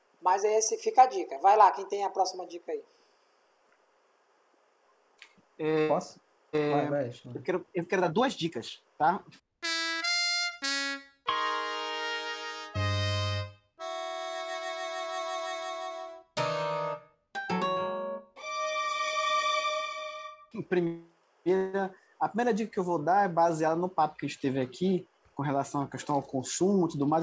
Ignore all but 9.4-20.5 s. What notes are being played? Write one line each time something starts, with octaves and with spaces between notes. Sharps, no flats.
E4
F5
C#4
D#4 G#4 A#4 C6 C#6
G2 G#3 C5 D#5
E4 F#4
D#3 E3 D4 D#4
G5
E3 F#3 A4
C#5
G#3 A#3
D#5 D6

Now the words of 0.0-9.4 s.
Mas é esse fica a dica. Vai lá, quem tem a próxima dica aí? É, Posso? É, vai, vai, eu, quero, eu quero dar duas dicas, tá?